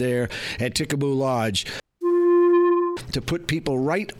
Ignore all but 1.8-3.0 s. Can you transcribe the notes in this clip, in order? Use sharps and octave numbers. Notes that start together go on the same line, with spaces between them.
F4